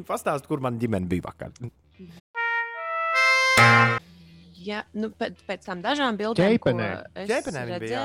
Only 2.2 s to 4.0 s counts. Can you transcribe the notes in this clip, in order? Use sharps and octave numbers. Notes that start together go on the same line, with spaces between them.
A#4
E5
C5
A#2 C4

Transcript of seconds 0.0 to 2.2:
Pastāsti, kur man ģimene bija vakar.